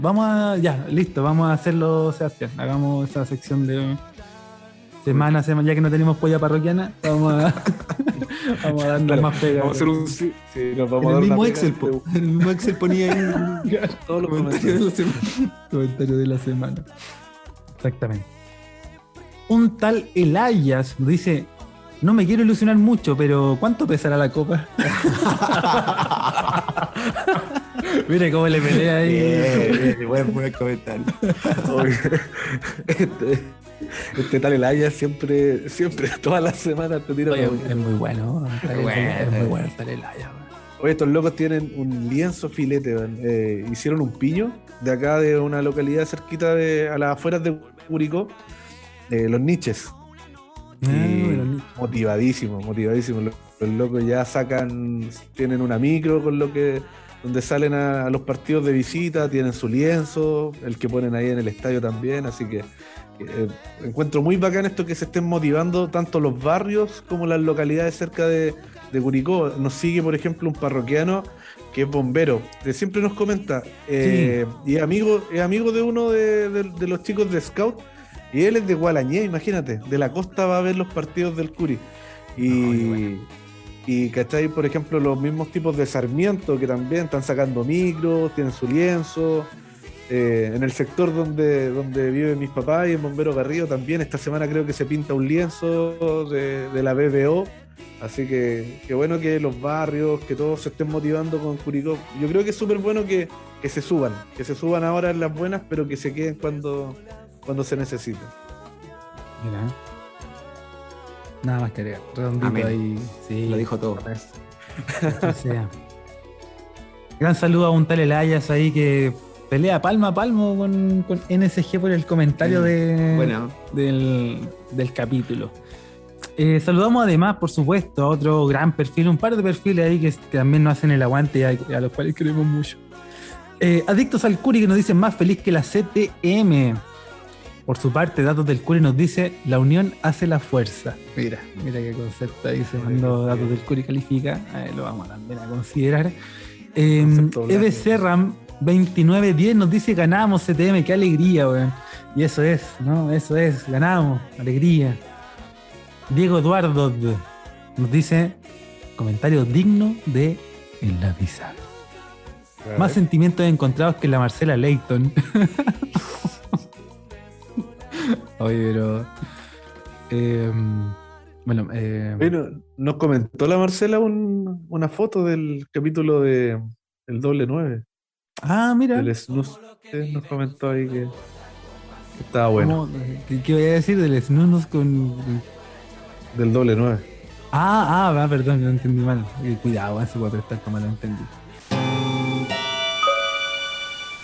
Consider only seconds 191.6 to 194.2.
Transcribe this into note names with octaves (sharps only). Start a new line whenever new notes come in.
E2 A2 C3 G#4 D6
E5 A#5 D6 F#6
C#5 D#6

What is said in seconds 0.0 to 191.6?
Vamos a. Ya, listo, vamos a hacerlo, Sebastián. Hagamos esa sección de semana, semana, ya que no tenemos polla parroquiana, vamos a, vamos a darnos claro, más pega. Vamos a hacer un sí, sí, nos vamos el a dar mismo Excel, po, el mismo Excel ponía ahí todos los comentarios de la semana. Comentario de la semana. Exactamente. Un tal Elayas dice, no me quiero ilusionar mucho, pero ¿cuánto pesará la copa? Mire cómo le pelea ahí. Bien, bien, buen, buen comentario. este, este tal Elaya siempre, siempre, todas las semanas te tira. Oye, es muy bueno, bueno, es muy bueno tal Elaya. Oye, estos locos tienen un lienzo filete, eh, hicieron un piño de acá de una localidad cerquita de a las afueras de Curicó eh, los niches. Bueno, motivadísimo, motivadísimo. Los, los locos ya sacan, tienen una micro con lo que, donde salen a, a los partidos de visita, tienen su lienzo, el que ponen ahí en el estadio también, así que eh, encuentro muy bacán esto que se estén motivando tanto los barrios como las localidades cerca de, de Curicó. Nos sigue, por ejemplo, un parroquiano que es bombero, que siempre nos comenta, eh, y es amigo, es amigo de uno de, de- de los chicos de Scout, y él es de Gualañé, imagínate, de la costa va a ver los partidos del Curi. Y, y ¿cachai? Por ejemplo, los mismos tipos de Sarmiento que también están sacando micros, tienen su lienzo. Eh, en el sector donde, donde viven mis papás y en Bombero Garrido también, esta semana creo que se pinta un lienzo de, de la BBO. Así que qué bueno que los barrios, que todos se estén motivando con Curicó. Yo creo que es súper bueno que, que se suban, que se suban ahora en las buenas, pero que se queden cuando, cuando se necesite. Mira. Nada más que agregar. Redondito ahí. Sí. Lo dijo todo. Gran saludo a un tal Elayas ahí que pelea palmo a palmo con, con NSG por el comentario Mm, de, Bueno, del, del capítulo. Eh, saludamos además, por supuesto, a otro gran perfil, un par de perfiles ahí que, que también nos hacen el aguante y a, a los cuales queremos mucho. Eh, Adictos al Curi que nos dicen más feliz que la CTM. Por su parte, Datos del Curi nos dice la unión hace la fuerza. Mira, mira qué concepto ahí se mandó Datos del Curi califica. Eh, lo vamos también a considerar. Eh, Concepto blanco. EB Serram 2910 nos dice ganamos CTM, qué alegría, weón. Y eso es, ¿no? Eso es, ganamos, alegría. Diego Eduardo nos dice comentario digno de En la Pizarra. Más sentimientos encontrados que la Marcela Leighton. Oye, pero. eh, bueno, eh, Bueno, nos comentó la Marcela un- una foto del capítulo de El Doble Nueve, ah, mira. Snooze. Sí, nos comentó ahí que, que estaba bueno, ¿cómo- ¿Qué, voy a decir del snus con. del Doble Nueve. Ah, ah, va, perdón, lo entendí mal. Cuidado, eh, se puede prestar como lo entendí.